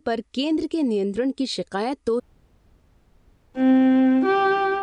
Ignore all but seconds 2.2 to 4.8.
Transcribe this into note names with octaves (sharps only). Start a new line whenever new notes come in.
C4
G4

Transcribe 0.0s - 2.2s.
पर केंद्र के नियंत्रण की शिकायत तो